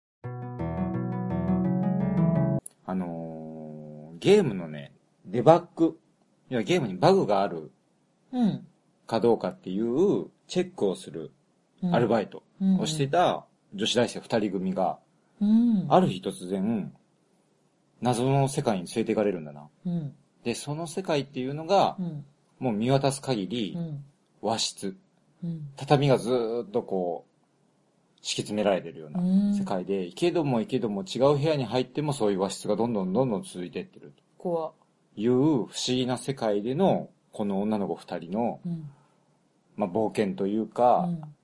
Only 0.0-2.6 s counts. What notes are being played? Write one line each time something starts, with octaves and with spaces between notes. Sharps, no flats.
B2
B3
E2
F#3
B2
B3
E2
F#3
C#3
G#3
D2
E3
C#3